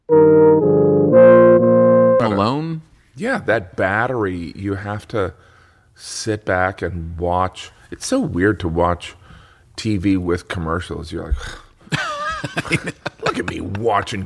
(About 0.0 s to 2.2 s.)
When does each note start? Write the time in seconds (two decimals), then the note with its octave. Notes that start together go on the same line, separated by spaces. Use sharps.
0.10 G2 D#3 A#4
0.60 G2 D3 F3 G#4
1.10 A#2 F3 C5
1.60 A#2 F3 C5